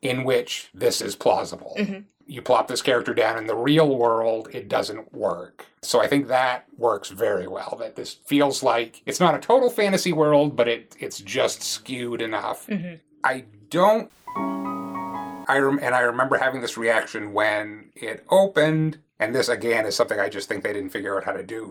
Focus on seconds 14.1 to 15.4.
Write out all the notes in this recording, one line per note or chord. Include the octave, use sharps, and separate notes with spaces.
B5
G3 C#4 E4 A#5 C#6
B5 D#6
A#5 C#6
G#5 B5